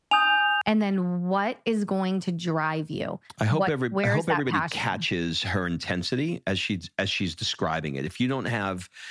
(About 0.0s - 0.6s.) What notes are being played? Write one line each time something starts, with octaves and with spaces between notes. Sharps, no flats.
G#5 D#6 G6 F7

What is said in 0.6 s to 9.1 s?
And then what is going to drive you? I hope, What- every, I hope everybody passion? catches her intensity as she's as she's describing it. If you don't have